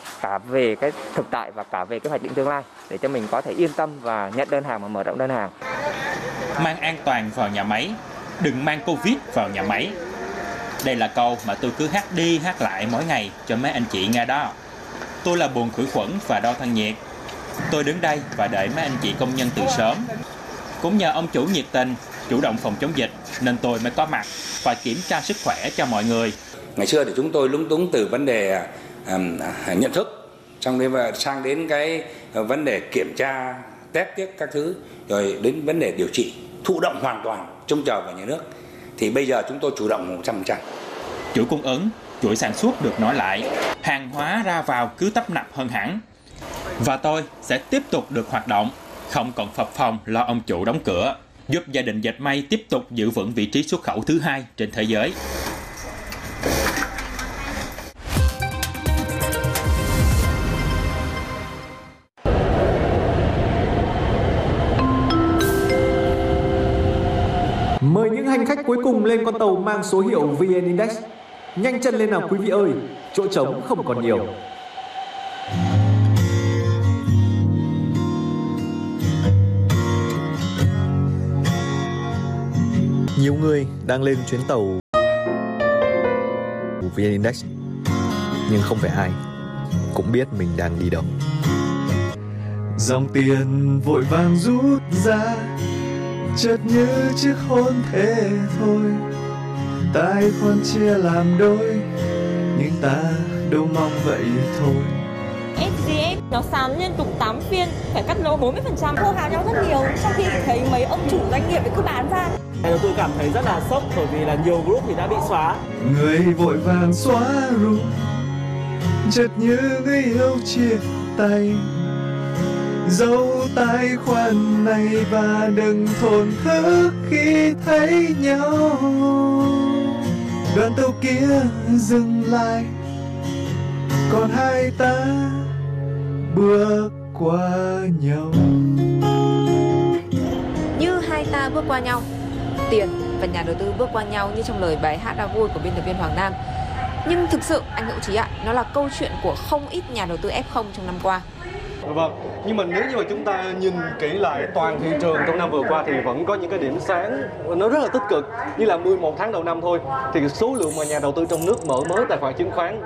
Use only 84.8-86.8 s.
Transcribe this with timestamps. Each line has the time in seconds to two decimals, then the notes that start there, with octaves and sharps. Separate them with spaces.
84.93 A#2 D#5
85.26 F#3 A3 C4 F4
85.60 A#2 D5
85.82 C5
85.93 F#3 A3 C4 F4
86.04 B4
86.26 A#2
86.59 F#3 A3 C4 F4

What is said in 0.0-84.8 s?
cả về cái thực tại và cả về cái hoạch định tương lai để cho mình có thể yên tâm và nhận đơn hàng và mở rộng đơn hàng. Mang an toàn vào nhà máy, đừng mang Covid vào nhà máy. Đây là câu mà tôi cứ hát đi hát lại mỗi ngày cho mấy anh chị nghe đó. Tôi là buồn khử khuẩn và đo thân nhiệt Tôi đứng đây và đợi mấy anh chị công nhân từ sớm. Cũng nhờ ông chủ nhiệt tình, chủ động phòng chống dịch nên tôi mới có mặt và kiểm tra sức khỏe cho mọi người. Ngày xưa thì chúng tôi lúng túng từ vấn đề um, nhận thức xong đến sang đến cái vấn đề kiểm tra test tiếp các thứ rồi đến vấn đề điều trị thụ động hoàn toàn trông chờ vào nhà nước thì bây giờ chúng tôi chủ động 100%. Chuỗi cung ứng, chuỗi sản xuất được nói lại, hàng hóa ra vào cứ tấp nập hơn hẳn và tôi sẽ tiếp tục được hoạt động, không còn phập phòng lo ông chủ đóng cửa, giúp gia đình dệt may tiếp tục giữ vững vị trí xuất khẩu thứ hai trên thế giới. Mời những hành khách cuối cùng lên con tàu mang số hiệu VN Index. Nhanh chân lên nào quý vị ơi, chỗ trống không còn nhiều. Nhiều người đang lên chuyến tàu